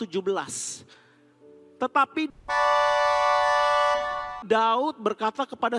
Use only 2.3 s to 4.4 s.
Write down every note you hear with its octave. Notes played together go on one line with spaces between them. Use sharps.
D5 F#5 A5 B5 C#6 D6